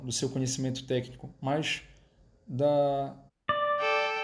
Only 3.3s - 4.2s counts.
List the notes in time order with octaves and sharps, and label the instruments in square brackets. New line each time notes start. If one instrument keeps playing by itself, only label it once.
[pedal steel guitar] D5
[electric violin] A4 G5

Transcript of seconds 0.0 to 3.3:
do seu conhecimento técnico, mas da,